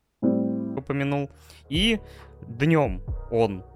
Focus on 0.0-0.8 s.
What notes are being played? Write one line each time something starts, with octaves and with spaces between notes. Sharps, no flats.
A2 G3 C4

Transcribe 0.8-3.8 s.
упомянул. И днем он